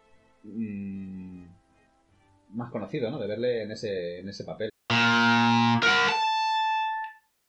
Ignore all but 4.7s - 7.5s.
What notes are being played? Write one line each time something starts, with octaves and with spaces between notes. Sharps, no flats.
A#2
A#4 F#5
A5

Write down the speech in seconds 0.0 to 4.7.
mm, más conocido, ¿no? De verle en ese, en ese papel.